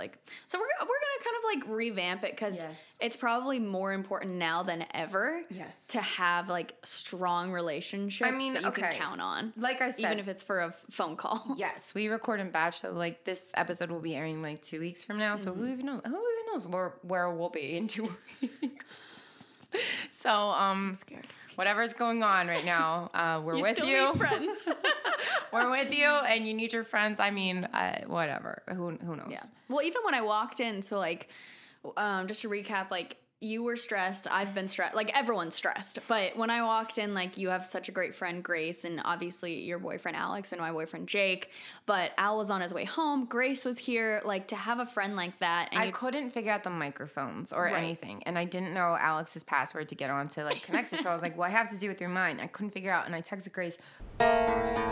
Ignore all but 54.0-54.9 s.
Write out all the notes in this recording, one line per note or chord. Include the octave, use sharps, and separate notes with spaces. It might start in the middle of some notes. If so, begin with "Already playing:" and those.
A3 A#3
A2
A2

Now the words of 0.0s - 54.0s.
like so we're we're gonna kind of like revamp it because Yes. it's probably more important now than ever. Yes. To have like strong relationships. I mean, that you okay. can count on. Like I said, even if it's for a phone call. yes, we record in batch, so like this episode will be airing like two weeks from now. So mm-hmm. who even knows? Who even knows where where we'll be in two weeks? so um, Scared. whatever's going on right now, uh, we're with still you. friends. we're with you, and you need your friends. I mean, uh, whatever. Who who knows? Yeah. Well, even when I walked in, so like, um, just to recap, like you were stressed. I've been stressed. Like everyone's stressed. But when I walked in, like you have such a great friend, Grace, and obviously your boyfriend Alex and my boyfriend Jake. But Al was on his way home. Grace was here. Like to have a friend like that, and I you, couldn't figure out the microphones or anything, and I didn't know Alex's password to get on to like connect it. So I was like, "Well, I have to do it through mine." I couldn't figure out, and I texted Grace